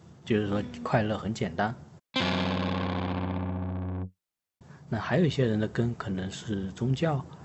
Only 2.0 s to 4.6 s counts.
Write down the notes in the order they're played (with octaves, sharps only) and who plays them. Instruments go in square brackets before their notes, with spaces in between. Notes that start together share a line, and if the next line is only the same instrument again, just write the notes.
[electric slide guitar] F#2 C4